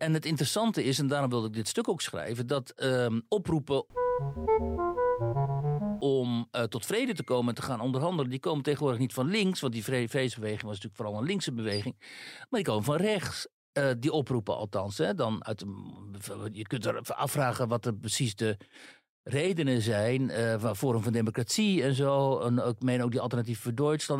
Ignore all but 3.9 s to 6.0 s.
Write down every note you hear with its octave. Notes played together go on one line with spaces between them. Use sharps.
B4
C#3
D#2
A4
D#2
F4
B4
A#2
C#3
C#3
D3
G#3